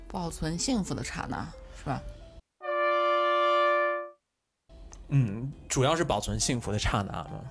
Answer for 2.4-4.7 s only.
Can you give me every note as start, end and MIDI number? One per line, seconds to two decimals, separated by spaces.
2.64 4.08 65
2.64 4.08 74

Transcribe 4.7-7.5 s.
嗯，主要是保存幸福的刹那嘛。